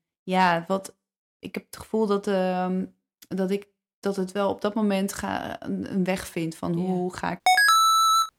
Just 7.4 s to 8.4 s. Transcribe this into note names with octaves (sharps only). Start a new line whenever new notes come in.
F#5
G#6
E6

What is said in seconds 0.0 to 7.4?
ja, wat, ik heb het gevoel dat, ehm, dat, ik, dat het wel op dat moment ga, een, een weg vindt van hoe ga ik